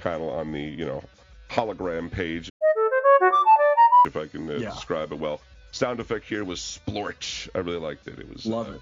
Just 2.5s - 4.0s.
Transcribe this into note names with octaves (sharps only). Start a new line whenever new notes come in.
D#5
A4
C5
C#5
F#4
D6
A5
D5
A#5
B5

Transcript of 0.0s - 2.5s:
panel on the you know hologram page,